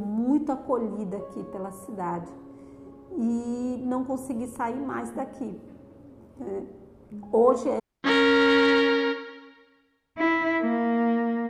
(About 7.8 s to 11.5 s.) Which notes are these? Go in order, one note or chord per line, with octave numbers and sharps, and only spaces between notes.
C#4 A#4
E4
A#3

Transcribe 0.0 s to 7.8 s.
muito acolhida aqui pela cidade e não consegui sair mais daqui. É. Hoje